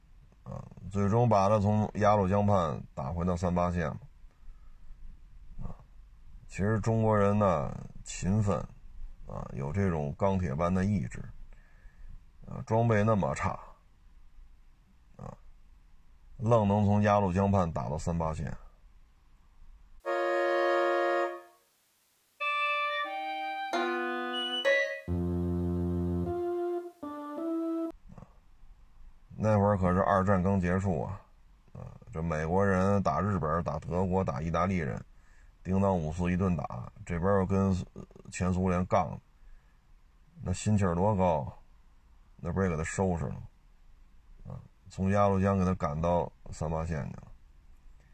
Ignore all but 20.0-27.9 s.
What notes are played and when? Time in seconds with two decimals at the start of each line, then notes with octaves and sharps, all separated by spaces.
20.06 F4 A#4 C#5 D#5
22.41 D5 E7
22.89 A#6
23.05 D#4 G5
23.73 B3 F4
24.33 F#7
24.65 C#5 D#5 B6
25.08 F2
26.26 F4
27.03 D4
27.38 E4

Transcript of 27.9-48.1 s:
那会儿可是二战刚结束啊，啊，这美国人打日本、打德国、打意大利人，叮当五四一顿打，这边又跟前苏联杠，那心气儿多高，那不也给他收拾了？从鸭绿江给他赶到三八线去了。